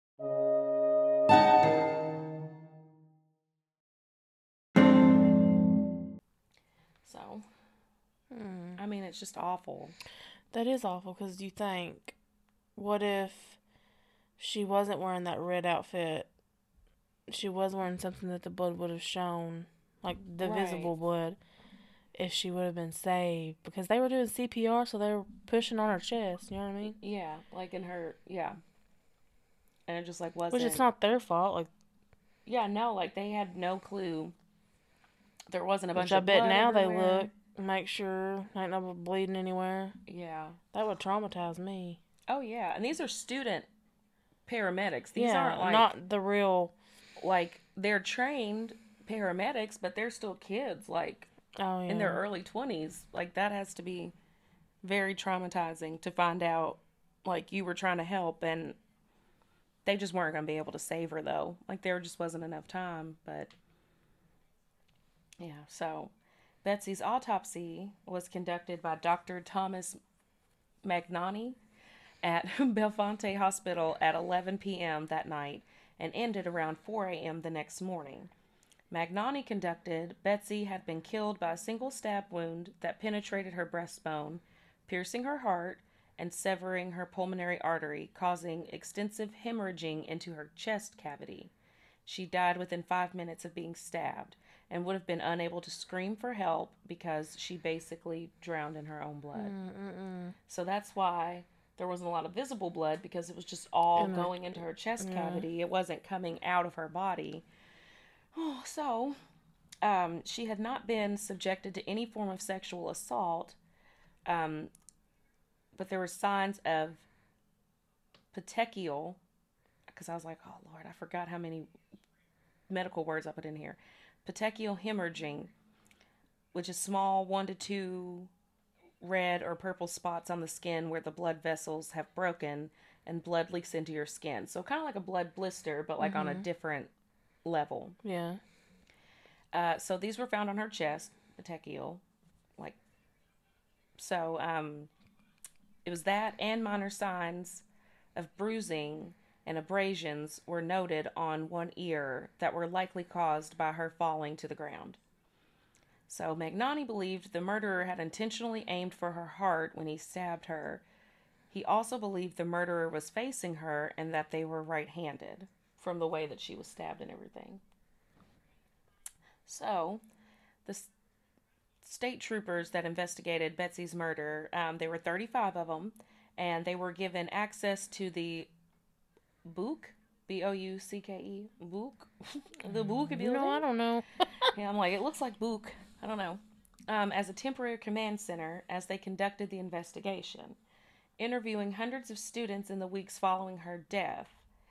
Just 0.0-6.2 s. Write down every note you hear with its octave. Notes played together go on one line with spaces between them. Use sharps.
C#3 D#5
D#4 F#5 A5
D#3
F2 G#2 C4 D4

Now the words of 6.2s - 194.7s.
So, hmm. I mean, it's just awful. That is awful because you think, what if she wasn't wearing that red outfit? She was wearing something that the blood would have shown, like the Right. visible blood, if she would have been saved. Because they were doing CPR, so they were pushing on her chest. You know what I mean? Yeah, like in her, yeah. And it just like wasn't. Which it's not their fault. Like, Yeah, no, like they had no clue. There wasn't a bunch which I of bet blood now they look, make sure ain't no bleeding anywhere. Yeah. That would traumatize me. Oh yeah, and these are student paramedics. These yeah, aren't like not the real. like they're trained paramedics, but they're still kids, like Oh yeah. in their early twenties. Like that has to be very traumatizing to find out like you were trying to help and they just weren't gonna be able to save her though. Like there just wasn't enough time, but yeah, so Betsy's autopsy was conducted by Dr. Thomas Magnani at Bellefonte Hospital at 11 p.m. that night and ended around 4 a.m. the next morning. Magnani conducted Betsy had been killed by a single stab wound that penetrated her breastbone, piercing her heart and severing her pulmonary artery, causing extensive hemorrhaging into her chest cavity. She died within five minutes of being stabbed and would have been unable to scream for help because she basically drowned in her own blood. So that's why there wasn't a lot of visible blood because it was just all the- going into her chest cavity. It wasn't coming out of her body. Oh, so um, she had not been subjected to any form of sexual assault, um, but there were signs of petechial, because I was like, oh Lord, I forgot how many medical words I put in here. Petechial hemorrhaging, which is small one to two red or purple spots on the skin where the blood vessels have broken and blood leaks into your skin. So kind of like a blood blister, but like on a different level. Yeah. Uh, so these were found on her chest, petechial, like. So um, it was that and minor signs of bruising and abrasions were noted on one ear that were likely caused by her falling to the ground. So Magnani believed the murderer had intentionally aimed for her heart when he stabbed her. He also believed the murderer was facing her and that they were right handed from the way that she was stabbed and everything. So, the state troopers that investigated Betsy's murder, um, there were 35 of them, and they were given access to the Book, B O U C K E, Book, the Book building. No, I don't know. Yeah, I'm like, it looks like Book. I don't know. Um, as a temporary command center as they conducted the investigation, interviewing hundreds of students in the weeks following her death.